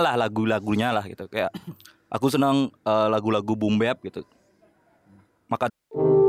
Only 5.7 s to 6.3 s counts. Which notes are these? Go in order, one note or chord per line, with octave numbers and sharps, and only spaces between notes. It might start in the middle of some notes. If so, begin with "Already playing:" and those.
E2 C3 D#3 G4 A4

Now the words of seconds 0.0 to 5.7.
lah lagu-lagunya lah gitu. Kayak aku senang eh, lagu-lagu boom bap gitu. Maka